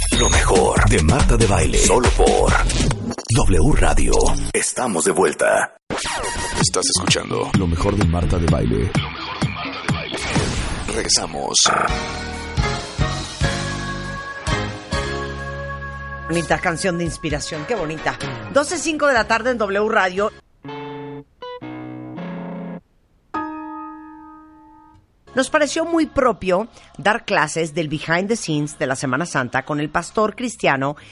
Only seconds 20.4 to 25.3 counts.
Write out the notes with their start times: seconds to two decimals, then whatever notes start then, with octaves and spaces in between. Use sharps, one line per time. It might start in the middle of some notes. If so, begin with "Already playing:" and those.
20.65 C#3 A4
21.42 B4
21.62 B2 D#4
22.17 F3 G#3 A3 C4 C#5
23.34 D#4 A5 D#6 G#6